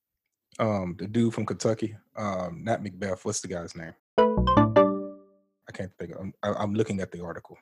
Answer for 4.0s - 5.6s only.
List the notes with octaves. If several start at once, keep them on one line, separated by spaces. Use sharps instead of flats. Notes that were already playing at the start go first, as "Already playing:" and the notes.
A3 B4
B1
C5
A2 D4 D5
G3 D4 D5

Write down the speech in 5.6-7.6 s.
I can't think. Of, I'm, I- I'm looking at the article.